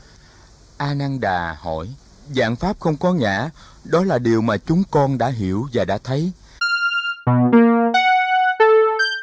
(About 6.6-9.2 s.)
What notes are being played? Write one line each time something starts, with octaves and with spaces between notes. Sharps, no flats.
F6
B2
A#3
F#5
A4
G6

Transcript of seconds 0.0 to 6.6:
a nan đà hỏi, dạng pháp không có ngã, đó là điều mà chúng con đã hiểu và đã thấy.